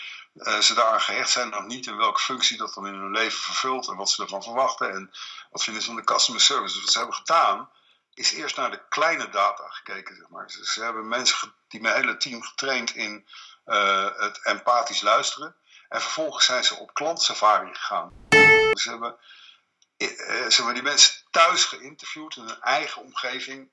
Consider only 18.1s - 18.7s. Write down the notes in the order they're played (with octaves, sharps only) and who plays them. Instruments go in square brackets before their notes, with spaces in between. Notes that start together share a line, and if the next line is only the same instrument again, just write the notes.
[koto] A4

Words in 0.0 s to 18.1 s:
uh, ze daaraan gehecht zijn of niet en welke functie dat dan in hun leven vervult en wat ze ervan verwachten en wat vinden ze van de customer service. Dus wat ze hebben gedaan is eerst naar de kleine data gekeken. Zeg maar. Dus ze hebben mensen die mijn hele team getraind in uh, het empathisch luisteren. En vervolgens zijn ze op klantsafari gegaan.